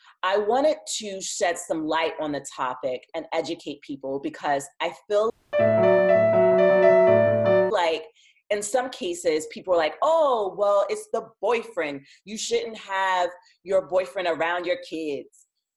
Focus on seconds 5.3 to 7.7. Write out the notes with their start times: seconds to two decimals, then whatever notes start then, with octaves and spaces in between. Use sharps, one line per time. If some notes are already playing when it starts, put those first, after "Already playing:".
5.53 D5
5.59 A2 E5
5.77 F#3
5.83 D5
5.96 F#3
6.09 E5
6.14 A2
6.33 F#3 E5
6.51 F#3
6.58 D5
6.69 F#3
6.82 E5
6.88 F#3
7.07 A2 D5
7.25 A2
7.31 D5
7.45 F#3 D5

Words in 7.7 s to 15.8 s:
like in some cases people are like, oh, well, it's the boyfriend. You shouldn't have your boyfriend around your kids.